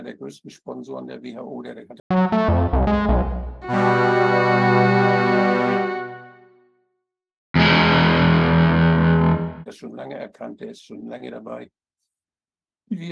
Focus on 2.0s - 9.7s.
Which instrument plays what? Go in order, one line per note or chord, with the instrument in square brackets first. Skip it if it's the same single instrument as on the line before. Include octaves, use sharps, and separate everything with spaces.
[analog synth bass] F#3
A3
F2
C2
G#3
B1
[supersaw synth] B2 G3 [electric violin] F#4
[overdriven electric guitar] E2 G#3